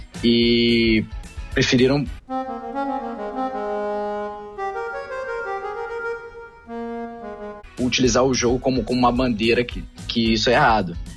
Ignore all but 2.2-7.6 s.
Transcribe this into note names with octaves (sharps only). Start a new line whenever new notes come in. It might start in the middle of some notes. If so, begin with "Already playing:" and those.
C4
A#3
A#3
C#4
C4
A#3
G#3
C4
G#3
G4
A#4
C#5
C5
A#4
G4
G#4
A#4
A#4
A#4
A#3
G#3
G#3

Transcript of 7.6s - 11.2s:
utilizar o jogo como, como uma bandeira que, que isso é errado.